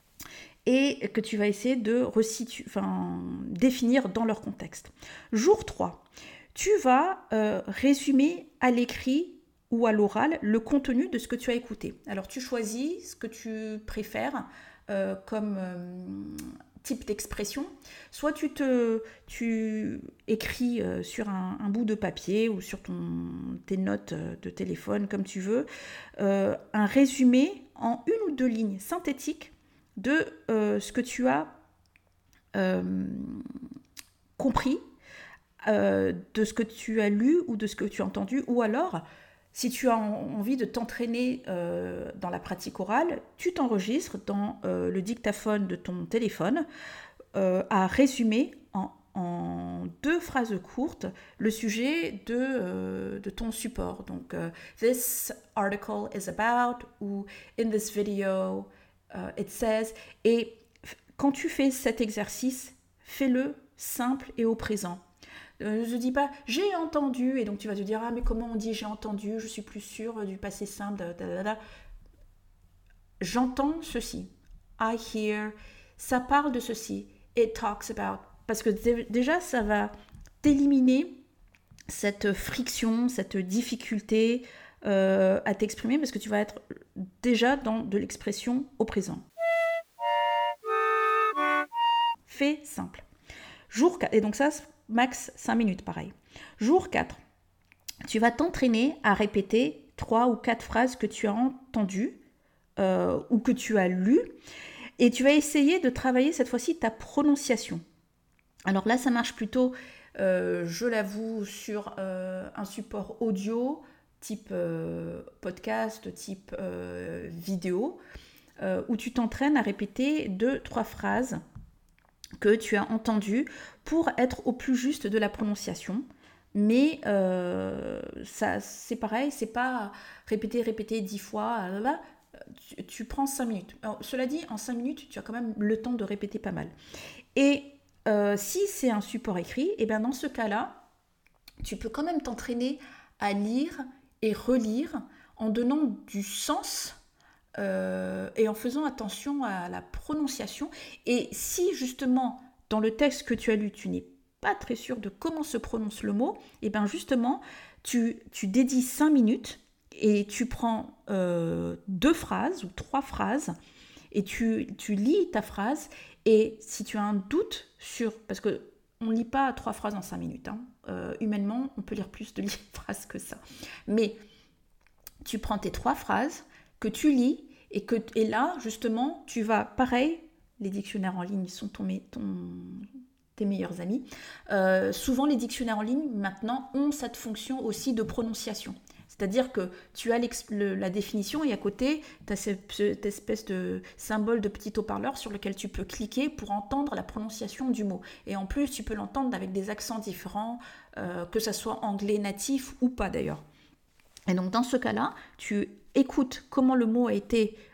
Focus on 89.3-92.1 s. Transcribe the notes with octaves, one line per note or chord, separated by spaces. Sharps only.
E5
D5 F5 A#5
G4 A4 D#6
D4 F#4 C#6
A#5